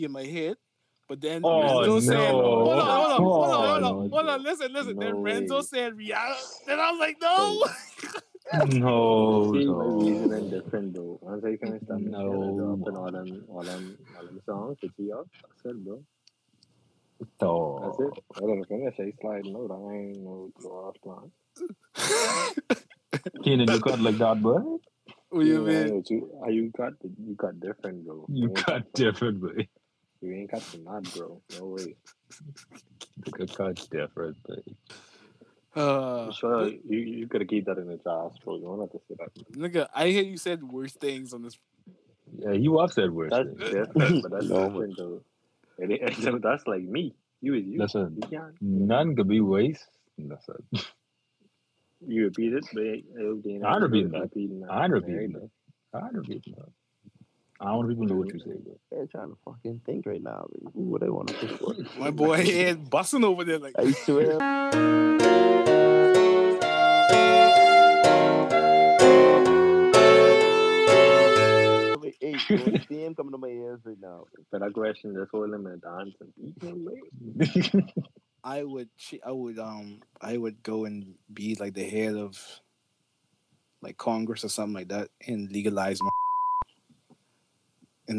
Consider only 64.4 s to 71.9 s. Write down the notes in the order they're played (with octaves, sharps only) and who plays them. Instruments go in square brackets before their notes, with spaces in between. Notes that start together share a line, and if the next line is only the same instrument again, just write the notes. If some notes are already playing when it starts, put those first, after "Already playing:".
Already playing: [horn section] C#4
[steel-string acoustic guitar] A#2 [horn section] D#4
[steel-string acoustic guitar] F#3 A#3 [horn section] F4
[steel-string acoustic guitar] D#3 [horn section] F#4
[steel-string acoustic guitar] F#3 A3
[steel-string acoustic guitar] D#3 [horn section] F5
[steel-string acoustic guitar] F#3 A3
D#2
D#3 F#3 A3 C4
[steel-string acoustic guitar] D#2 [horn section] F5
[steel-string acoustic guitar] D#3 F#3 A3 C4 [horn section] F#4
[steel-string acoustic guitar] F2 [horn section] F#4
[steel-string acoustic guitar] C3 F#3 A3 C#4 [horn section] A4
[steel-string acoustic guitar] F2
C3 F#3 A3 C#4
A2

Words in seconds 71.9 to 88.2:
like, hey, bro, steam coming to my ears right now. But that question, just hold him and dance and beat him. I would, I would, um, I would go and be like the head of, like Congress or something like that, and legalize my in